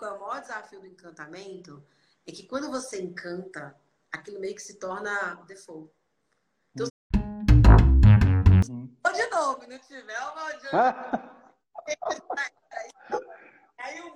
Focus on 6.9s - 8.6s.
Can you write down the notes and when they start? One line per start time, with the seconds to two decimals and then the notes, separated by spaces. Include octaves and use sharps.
7.14 G#3
7.48 A#1
7.64 G#1
7.78 C2
8.03 G#2
8.21 F#2
8.46 F#2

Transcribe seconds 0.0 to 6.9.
qual é o maior desafio do encantamento? É que quando você encanta, aquilo meio que se torna default. Então,